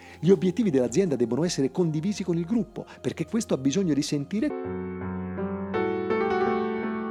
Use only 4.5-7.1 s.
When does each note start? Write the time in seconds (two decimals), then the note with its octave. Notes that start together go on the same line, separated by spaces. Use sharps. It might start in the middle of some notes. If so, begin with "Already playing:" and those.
Already playing: C4 F#4 A4
4.64 F#2
5.01 F#2
5.38 G3
5.73 A2 F#4 A4
6.10 A3 A4
6.20 G4
6.30 F#4
6.41 G4
6.47 A3
6.83 A3